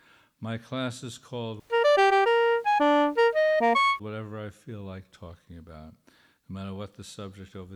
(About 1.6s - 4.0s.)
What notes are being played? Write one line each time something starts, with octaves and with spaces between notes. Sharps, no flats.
A#4
D5
G4
G4
A#4
G#5
D4
A#4
D#5
A#3
C#6